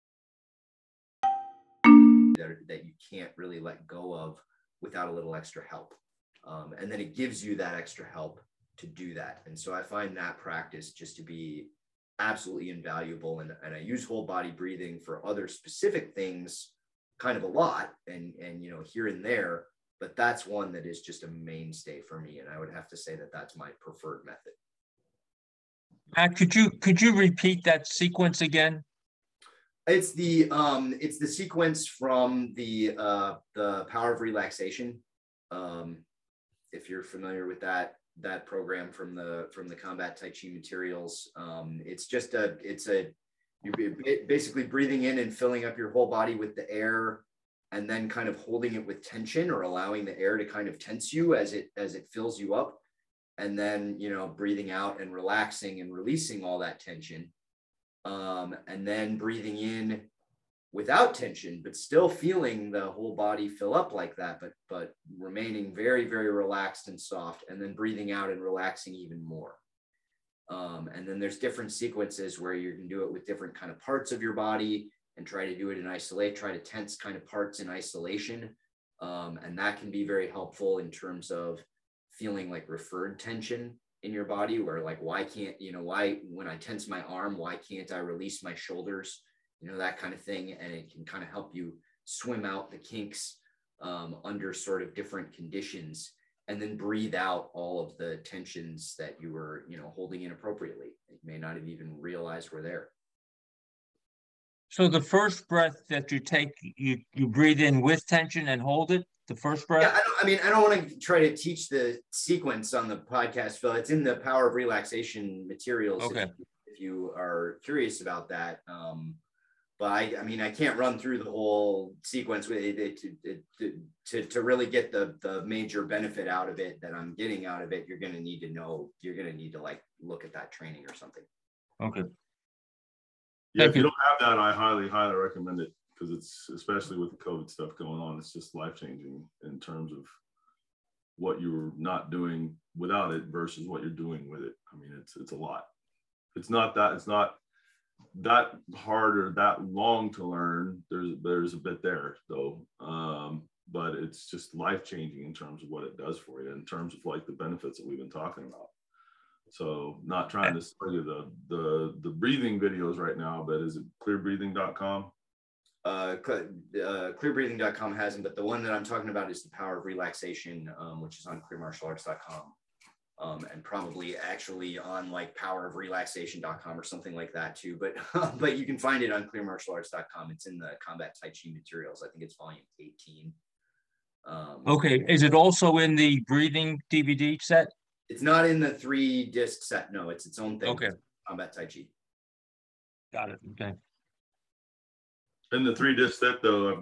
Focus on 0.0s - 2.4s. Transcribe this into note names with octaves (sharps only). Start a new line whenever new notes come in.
G5
A#3 D4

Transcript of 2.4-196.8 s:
that, are, that you can't really let go of without a little extra help. Um, and then it gives you that extra help to do that. And so I find that practice just to be absolutely invaluable. And, and I use whole body breathing for other specific things kind of a lot and, and, you know, here and there, but that's one that is just a mainstay for me. And I would have to say that that's my preferred method. Matt, could you could you repeat that sequence again? It's the um, it's the sequence from the uh, the Power of Relaxation. Um, if you're familiar with that that program from the from the Combat Tai Chi materials, um, it's just a it's a you're basically breathing in and filling up your whole body with the air and then kind of holding it with tension or allowing the air to kind of tense you as it as it fills you up and then you know breathing out and relaxing and releasing all that tension um, and then breathing in without tension but still feeling the whole body fill up like that but but remaining very very relaxed and soft and then breathing out and relaxing even more. Um, and then there's different sequences where you can do it with different kind of parts of your body and try to do it in isolate try to tense kind of parts in isolation. Um, and that can be very helpful in terms of feeling like referred tension in your body where like why can't you know why when i tense my arm why can't i release my shoulders? You know that kind of thing. And it can kind of help you swim out the kinks um, under sort of different conditions and then breathe out all of the tensions that you were you know holding inappropriately. You may not have even realized were there. So the first breath that you take you you breathe in with tension and hold it the first breath? Yeah, I, I, mean, I don't want to try to teach the sequence on the podcast, Phil. It's in the Power of Relaxation materials. Okay. If, if you are curious about that. Um, but I, I mean, I can't run through the whole sequence with it to, to, to, to really get the, the major benefit out of it that I'm getting out of it. You're going to need to know, you're going to need to like look at that training or something. Okay. Yeah, Thank if you you. don't have that, I highly, highly recommend it because it's especially with the COVID stuff going on, it's just life changing in terms of what you're not doing without it versus what you're doing with it. I mean, it's it's a lot. It's not that it's not that hard or that long to learn. There's there's a bit there though. Um, but it's just life changing in terms of what it does for you, in terms of like the benefits that we've been talking about. So not trying to sell you the the the breathing videos right now, but is it clearbreathing.com? Uh, uh, clearbreathing.com hasn't, but the one that I'm talking about is the power of relaxation, um, which is on clearmartialarts.com. Um, and probably actually on like powerofrelaxation.com or something like that too. But but you can find it on clearmartialarts.com. It's in the combat Tai Chi materials. I think it's volume 18. Um, Okay, is it also in the breathing DVD set? It's not in the three disc set. No, it's its own thing. Okay. Combat Tai Chi. Got it. Okay. In the three disc set though, I've